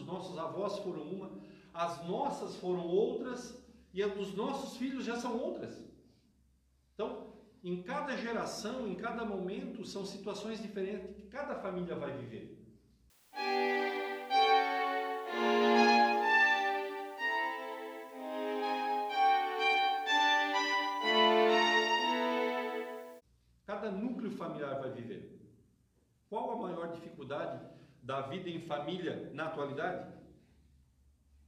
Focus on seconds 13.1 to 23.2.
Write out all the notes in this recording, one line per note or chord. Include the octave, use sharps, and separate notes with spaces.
B3 D4 G4 G#5
C#4 F#4 A4 G5
A#3 D4 F4 G#4
G#5
D4 G4 A5
C4 E4 A4 A#5
C4 D#4 G#4
G#5
D4 F#4 A4 G5
G5
D4 G4 A5
B5
A3 D4 F4 A4 B5
A#5
B3 E4 A4